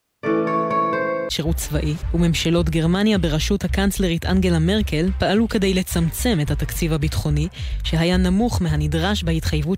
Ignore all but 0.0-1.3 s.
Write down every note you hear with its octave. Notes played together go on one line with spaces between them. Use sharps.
E3 A3 C#4 D5
C#5
C#5
C5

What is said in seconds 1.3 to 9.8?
שירות צבאי, וממשלות גרמניה בראשות הקנצלרית אנגלה מרקל פעלו כדי לצמצם את התקציב הביטחוני, שהיה נמוך מהנדרש בהתחייבות